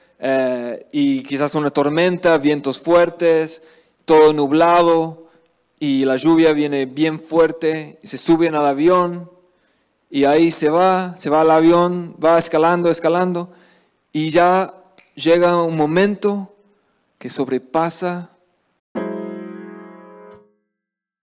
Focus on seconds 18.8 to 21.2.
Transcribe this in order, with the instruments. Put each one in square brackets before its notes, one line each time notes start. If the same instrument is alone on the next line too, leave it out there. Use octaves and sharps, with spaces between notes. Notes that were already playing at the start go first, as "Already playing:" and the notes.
[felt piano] F#3 G#3 E4 G#4 C5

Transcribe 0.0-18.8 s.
eh, y quizás una tormenta, vientos fuertes, todo nublado, y la lluvia viene bien fuerte, se suben al avión, y ahí se va, se va al avión, va escalando, escalando, y ya llega un momento que sobrepasa